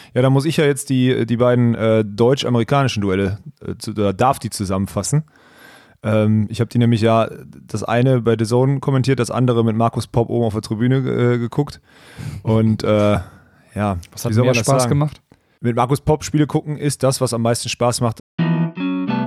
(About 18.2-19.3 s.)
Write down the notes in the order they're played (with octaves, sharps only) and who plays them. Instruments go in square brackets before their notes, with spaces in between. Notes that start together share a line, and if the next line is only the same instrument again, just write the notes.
[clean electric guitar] E3 F3 A#3 B3 D#4 F#4
F#3 C#4
C2 G3 A3 B3 E5 A5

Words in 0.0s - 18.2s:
Ja, da muss ich ja jetzt die, die beiden äh, deutsch-amerikanischen Duelle, äh, zu, oder darf die zusammenfassen. Ähm, ich habe die nämlich ja das eine bei The Zone kommentiert, das andere mit Markus Popp oben auf der Tribüne äh, geguckt. Und äh, ja, was hat mir Spaß sagen? gemacht? Mit Markus Popp Spiele gucken ist das, was am meisten Spaß macht.